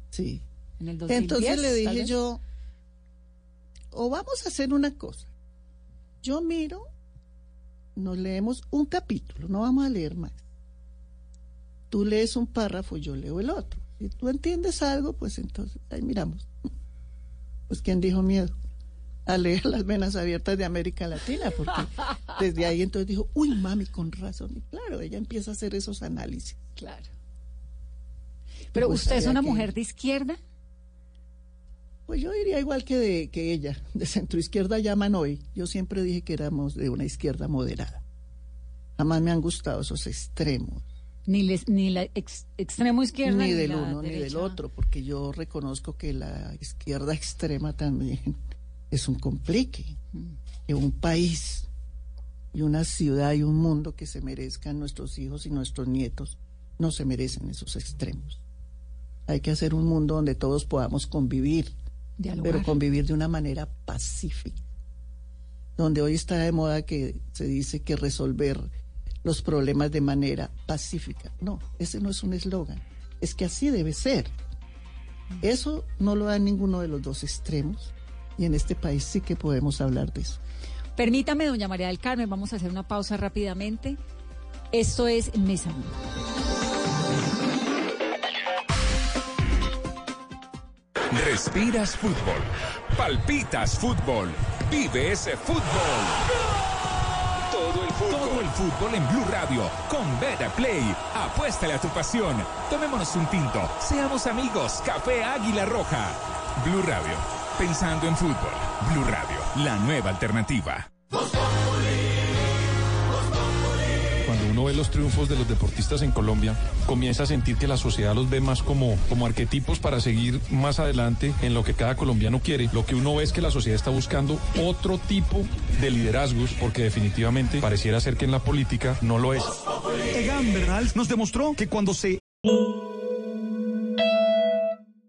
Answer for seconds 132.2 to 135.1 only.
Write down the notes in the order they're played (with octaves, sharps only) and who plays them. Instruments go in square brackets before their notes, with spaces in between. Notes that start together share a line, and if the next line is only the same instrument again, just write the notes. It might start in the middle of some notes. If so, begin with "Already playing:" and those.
[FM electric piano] G#3 A3 B4
[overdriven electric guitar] E5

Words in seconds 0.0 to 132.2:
Sí. En el 2010, Entonces le dije yo, o vamos a hacer una cosa. Yo miro, nos leemos un capítulo, no vamos a leer más. Tú lees un párrafo, yo leo el otro. Si tú entiendes algo, pues entonces, ahí miramos. Pues ¿quién dijo miedo? A leer las venas abiertas de América Latina, porque desde ahí entonces dijo, uy, mami, con razón. Y claro, ella empieza a hacer esos análisis. Claro. Pero usted es una que- mujer de izquierda. Pues yo diría igual que, de, que ella, de centro izquierda llaman hoy. Yo siempre dije que éramos de una izquierda moderada. Jamás me han gustado esos extremos. Ni, les, ni la ex- extremo izquierda. ni del la uno ni del otro, porque yo reconozco que la izquierda extrema también es un complique. Que un país y una ciudad y un mundo que se merezcan nuestros hijos y nuestros nietos no se merecen esos extremos. Hay que hacer un mundo donde todos podamos convivir, Dialogar. pero convivir de una manera pacífica. Donde hoy está de moda que se dice que resolver los problemas de manera pacífica. No, ese no es un eslogan. Es que así debe ser. Eso no lo da ninguno de los dos extremos. Y en este país sí que podemos hablar de eso. Permítame, doña María del Carmen, vamos a hacer una pausa rápidamente. Esto es Mesa Respiras fútbol. Palpitas fútbol. Vive ese fútbol. Todo el fútbol. Todo el fútbol en Blue Radio. Con Beta Play. Apuéstale a tu pasión. Tomémonos un tinto. Seamos amigos. Café Águila Roja. Blue Radio. Pensando en fútbol. Blue Radio. La nueva alternativa. Uno ve los triunfos de los deportistas en Colombia, comienza a sentir que la sociedad los ve más como, como arquetipos para seguir más adelante en lo que cada colombiano quiere. Lo que uno ve es que la sociedad está buscando otro tipo de liderazgos, porque definitivamente pareciera ser que en la política no lo es. Egan Bernal nos demostró que cuando se